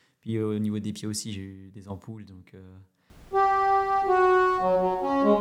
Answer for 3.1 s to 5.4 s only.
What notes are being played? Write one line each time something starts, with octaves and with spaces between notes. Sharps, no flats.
G4
F#4
F#3
F#3
C#4
G#3